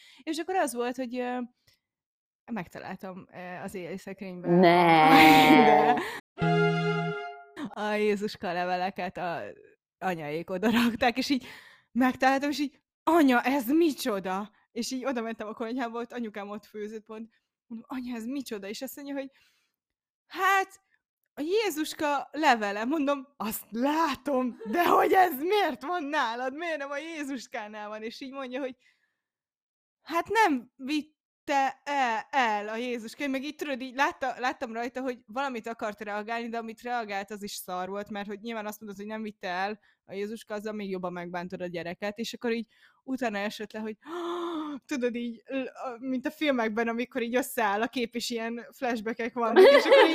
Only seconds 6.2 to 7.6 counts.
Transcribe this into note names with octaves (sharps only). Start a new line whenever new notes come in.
E3 G#4 F5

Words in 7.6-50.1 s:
a Jézuska leveleket a anyáék oda rakták, és így megtaláltam, és így, anya, ez micsoda? És így oda mentem a konyhába, ott anyukám ott főzött, pont, mondom, anya, ez micsoda? És azt mondja, hogy hát, a Jézuska levele, mondom, azt látom, de hogy ez miért van nálad? Miért nem a Jézuskánál van? És így mondja, hogy hát nem vitte el, el a Jézuska. Én meg így tudod, így látta, láttam rajta, hogy valamit akart reagálni, de amit reagált, az is szar volt, mert hogy nyilván azt mondod, hogy nem vitte el a Jézuska, azzal még jobban megbántod a gyereket, és akkor így utána esett le, hogy tudod így, mint a filmekben, amikor így összeáll a kép, és ilyen flashbackek vannak, és akkor így